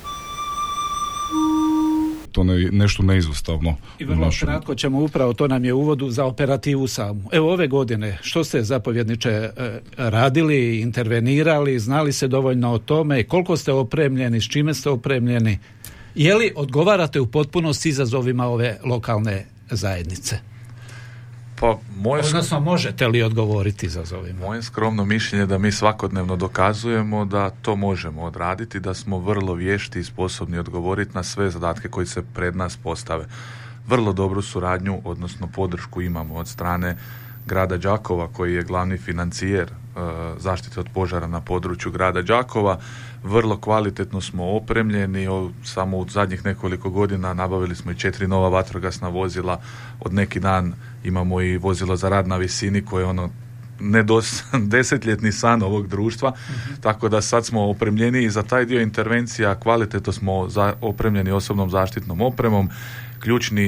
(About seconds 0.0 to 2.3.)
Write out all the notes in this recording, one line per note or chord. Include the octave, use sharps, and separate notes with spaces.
D6
D#4